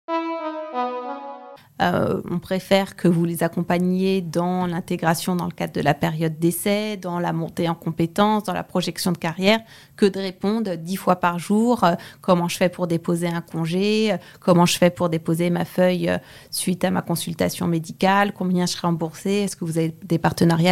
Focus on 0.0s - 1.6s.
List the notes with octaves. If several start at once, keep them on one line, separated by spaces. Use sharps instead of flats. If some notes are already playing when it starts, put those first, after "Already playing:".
E4
D#4
B3
C#4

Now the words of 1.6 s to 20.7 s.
euh, on préfère que vous les accompagniez dans l'intégration dans le cadre de la période d'essai, dans la montée en compétences, dans la projection de carrière, que de répondre dix fois par jour euh, comment je fais pour déposer un congé, euh, comment je fais pour déposer ma feuille suite à ma consultation médicale, combien je serai remboursé, est-ce que vous avez des partenariats